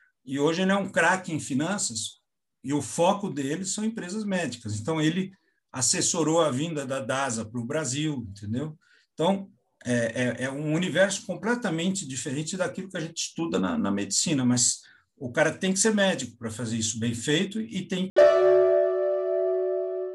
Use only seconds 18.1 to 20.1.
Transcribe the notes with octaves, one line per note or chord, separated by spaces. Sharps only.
F#4 D5 E5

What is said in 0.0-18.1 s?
e hoje ele é um craque em finanças, e o foco dele são empresas médicas. Então, ele assessorou a vinda da DASA para o Brasil, entendeu? Então, é, é, é, um universo completamente diferente daquilo que a gente estuda na, na medicina, mas o cara tem que ser médico para fazer isso bem feito e tem